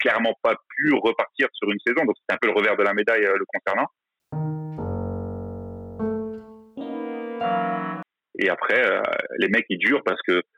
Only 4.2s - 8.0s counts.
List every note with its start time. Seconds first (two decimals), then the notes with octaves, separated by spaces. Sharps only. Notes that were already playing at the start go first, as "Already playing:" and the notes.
4.32 D#3
4.78 F#1
5.99 A3
6.77 A#3 B3 C#4 D#4
7.41 E3 F#3 F5